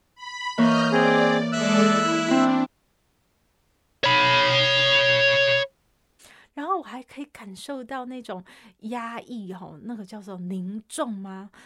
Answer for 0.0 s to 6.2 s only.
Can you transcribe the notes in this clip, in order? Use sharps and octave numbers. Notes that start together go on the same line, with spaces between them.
B5
E3 A#3 C#5 D#5 F6 G6
C4 G#4 D5
G#3 A4 D5 E5 E6 F#6
E4
C4 D4 E4
C#5 B5